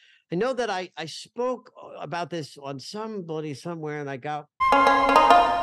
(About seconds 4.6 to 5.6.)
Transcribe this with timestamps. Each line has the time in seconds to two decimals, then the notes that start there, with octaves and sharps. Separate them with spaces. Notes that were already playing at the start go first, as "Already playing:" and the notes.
Already playing: C6
4.72 C#4
4.87 C#4
5.09 C#4
5.16 D#4
5.30 F4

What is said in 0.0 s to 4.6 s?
I know that I I spoke uh, about this on somebody somewhere, and I got